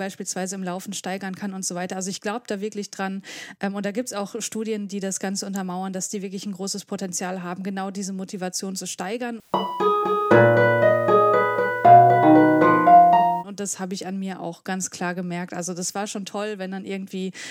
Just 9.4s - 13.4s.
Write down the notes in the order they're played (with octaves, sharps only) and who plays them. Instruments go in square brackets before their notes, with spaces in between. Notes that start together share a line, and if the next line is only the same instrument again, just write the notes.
[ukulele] B5
G#4
G#4
[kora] A#2 [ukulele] B4
[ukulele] B4
D#5
G#4
B4
B4
[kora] B2 [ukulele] F5
[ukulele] B4
[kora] D#3
[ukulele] B4
[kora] F3 [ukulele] B4
[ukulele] F5
A#5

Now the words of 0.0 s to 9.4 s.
beispielsweise im Laufen steigern kann und so weiter. Also ich glaube da wirklich dran ähm, und da gibt es auch Studien, die das Ganze untermauern, dass die wirklich ein großes Potenzial haben, genau diese Motivation zu steigern.